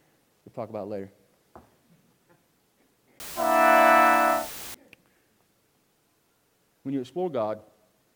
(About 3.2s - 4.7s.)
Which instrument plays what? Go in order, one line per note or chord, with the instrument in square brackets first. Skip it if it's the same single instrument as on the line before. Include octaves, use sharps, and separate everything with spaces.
[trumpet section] A#3 D4 E4 D5 E5 F#5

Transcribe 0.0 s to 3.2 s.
We'll talk about it later.